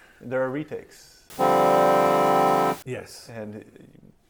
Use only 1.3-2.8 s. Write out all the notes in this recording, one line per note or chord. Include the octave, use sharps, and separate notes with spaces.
D3 F3 G3 C4